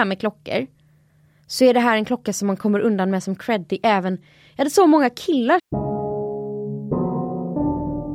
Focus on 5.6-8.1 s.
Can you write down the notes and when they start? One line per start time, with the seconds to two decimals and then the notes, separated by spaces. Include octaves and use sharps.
5.72 C#3 G#3
6.91 D3 F3 F#3 B3
7.56 D#1 D4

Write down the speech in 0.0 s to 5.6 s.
med klockor så är det här en klocka som man kommer undan med som creddy även. Jag hade så många killar